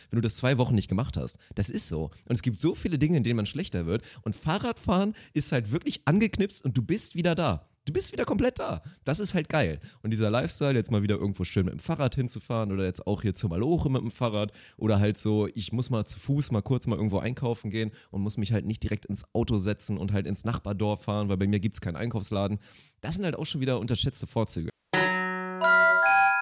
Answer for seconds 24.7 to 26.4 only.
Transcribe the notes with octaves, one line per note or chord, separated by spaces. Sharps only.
F#3
E5 B5 F6
G5 G#6 D#7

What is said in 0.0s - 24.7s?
wenn du das zwei Wochen nicht gemacht hast. Das ist so. Und es gibt so viele Dinge, in denen man schlechter wird. Und Fahrradfahren ist halt wirklich angeknipst und du bist wieder da. Du bist wieder komplett da. Das ist halt geil. Und dieser Lifestyle, jetzt mal wieder irgendwo schön mit dem Fahrrad hinzufahren oder jetzt auch hier zur Maloche mit dem Fahrrad oder halt so, ich muss mal zu Fuß mal kurz mal irgendwo einkaufen gehen und muss mich halt nicht direkt ins Auto setzen und halt ins Nachbardorf fahren, weil bei mir gibt's keinen Einkaufsladen. Das sind halt auch schon wieder unterschätzte Vorzüge.